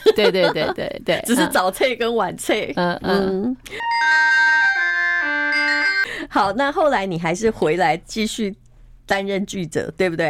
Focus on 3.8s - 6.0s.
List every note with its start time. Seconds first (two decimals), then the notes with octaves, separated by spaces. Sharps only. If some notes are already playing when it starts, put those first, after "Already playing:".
Already playing: A#5
3.91 C7
4.01 G6
4.11 A#6
4.31 A#5 G6
4.46 A#5
4.61 G5
4.76 F4
4.92 F4
5.22 D4
5.52 D4 C7
5.68 A#6
5.82 G4 C7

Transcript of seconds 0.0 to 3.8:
对对对对对， 只是早脆跟晚脆。嗯嗯。